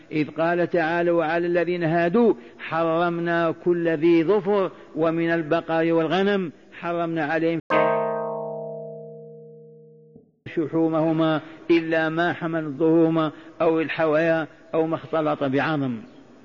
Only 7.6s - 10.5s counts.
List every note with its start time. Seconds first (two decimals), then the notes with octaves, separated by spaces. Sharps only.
7.70 D#3 A3 D#4 C5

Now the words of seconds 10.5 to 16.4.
شحومهما إلا ما حمل الظهوم أو الحوايا أو ما اختلط بعظم.